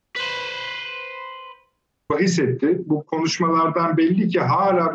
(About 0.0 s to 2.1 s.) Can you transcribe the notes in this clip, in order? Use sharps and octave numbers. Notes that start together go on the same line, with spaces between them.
B4 C5